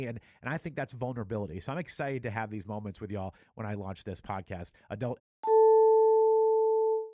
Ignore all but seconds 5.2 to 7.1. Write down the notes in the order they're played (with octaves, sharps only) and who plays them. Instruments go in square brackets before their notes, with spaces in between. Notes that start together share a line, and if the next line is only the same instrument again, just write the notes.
[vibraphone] A4 A5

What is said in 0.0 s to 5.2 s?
And and I think that's vulnerability. So I'm excited to have these moments with y'all when I launch this podcast, Adult